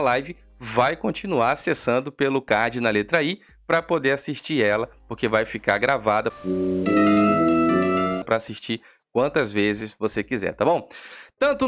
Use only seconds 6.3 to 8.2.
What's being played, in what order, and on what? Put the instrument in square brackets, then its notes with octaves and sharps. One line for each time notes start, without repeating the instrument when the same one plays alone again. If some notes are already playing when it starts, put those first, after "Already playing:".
Already playing: [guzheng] D5
[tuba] F#2
[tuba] G#2 [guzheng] E5
[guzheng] D#5
F5
E5
[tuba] E2
[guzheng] E5
[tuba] F#2 [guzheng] D5
[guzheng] E5
F5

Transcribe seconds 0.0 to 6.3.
live, vai continuar acessando pelo card na letra I para poder assistir ela, porque vai ficar gravada